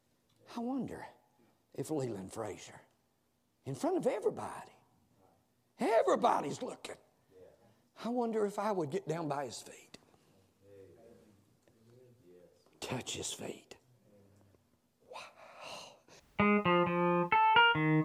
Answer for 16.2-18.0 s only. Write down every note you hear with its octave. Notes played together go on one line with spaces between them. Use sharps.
G#3
F3
F3
A4
A#4
D#3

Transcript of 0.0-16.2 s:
I wonder if Leland Frazier, in front of everybody, everybody's looking. I wonder if I would get down by his feet, touch his feet. Wow.